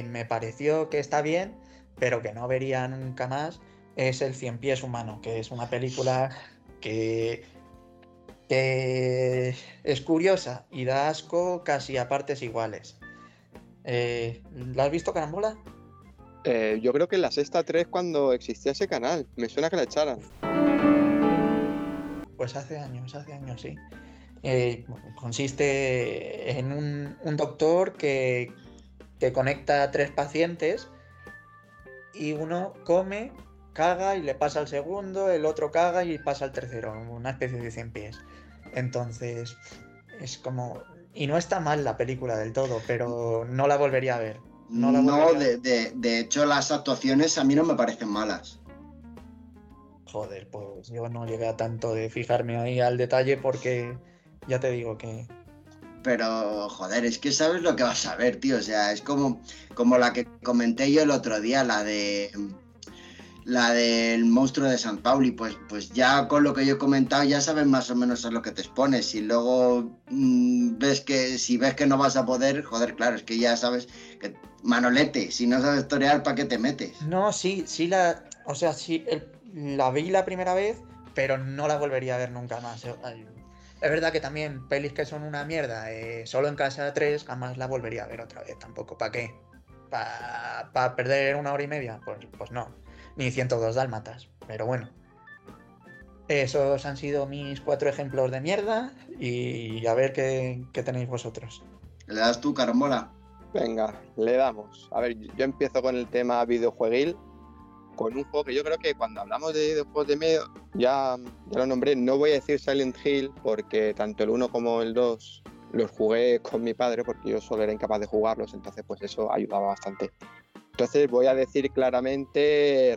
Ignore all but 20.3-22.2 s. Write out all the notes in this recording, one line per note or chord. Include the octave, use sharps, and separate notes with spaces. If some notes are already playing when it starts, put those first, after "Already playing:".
A1 E4
D4
C#4
A2 D3 D4
E3 A3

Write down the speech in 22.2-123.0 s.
Pues hace años, hace años, sí. Eh, consiste en un, un doctor que, que conecta a tres pacientes y uno come, caga y le pasa al segundo, el otro caga y pasa al tercero, una especie de 100 pies. Entonces, es como... Y no está mal la película del todo, pero no la volvería a ver. No No, la a de, de- de hecho las actuaciones a mí no me parecen malas. Joder, pues yo no llegué a tanto de fijarme ahí al detalle porque ya te digo que... Pero, joder, es que sabes lo que vas a ver, tío. O sea, es como, como la que comenté yo el otro día, la de la del monstruo de San Pauli. Pues, pues ya con lo que yo he comentado, ya sabes más o menos a lo que te expones. Y luego mm, ves que si ves que no vas a poder, joder, claro, es que ya sabes que Manolete, si no sabes torear, ¿para qué te metes? No, sí, sí la... O sea, sí, el- la vi la primera vez, pero no la volvería a ver nunca más. Es verdad que también pelis que son una mierda, eh, solo en casa 3, jamás la volvería a ver otra vez tampoco. ¿Para qué? ¿Para perder una hora y media? Pues, pues no. Ni 102 dálmatas. Pero bueno. Esos han sido mis cuatro ejemplos de mierda y a ver qué, qué tenéis vosotros. ¿Le das tú, carambola? Venga, le damos. A ver, yo empiezo con el tema videojueguil, con un juego que yo creo que cuando hablamos de videojuegos de medio, ya, ya lo nombré, no voy a decir Silent Hill, porque tanto el 1 como el 2 los jugué con mi padre, porque yo solo era incapaz de jugarlos, entonces pues eso ayudaba bastante. Entonces voy a decir claramente